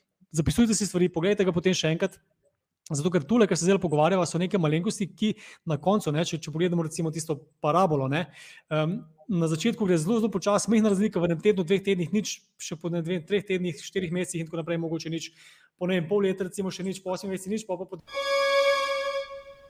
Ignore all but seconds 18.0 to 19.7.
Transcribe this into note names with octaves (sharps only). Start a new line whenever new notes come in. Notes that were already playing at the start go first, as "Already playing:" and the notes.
C#5 C#6 D6 G#6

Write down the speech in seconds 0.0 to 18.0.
zapisujte si stvari, pogledajte ga potem še enkrat. Zato, ker tole, kar se zdaj pogovarjava, so neke malenkosti, ki na koncu, ne, če, če pogledamo recimo tisto parabolo, ne, um, na začetku gre zelo, zelo počasi, mehna razlika v enem tednu, dveh tednih, nič, še po ne, dve, treh tednih, štirih mesecih in tako naprej, mogoče nič, po ne vem, pol leta, recimo še nič, po osmih mesecih nič, pa, pa po